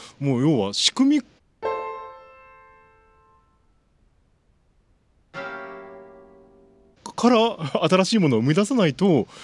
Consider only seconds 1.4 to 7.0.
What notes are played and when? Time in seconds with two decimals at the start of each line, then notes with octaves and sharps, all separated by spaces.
1.63 A4 C5
5.34 A2 F#3 A#3 C#4 E4 G4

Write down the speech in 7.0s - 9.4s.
から新しいものを生み出さないと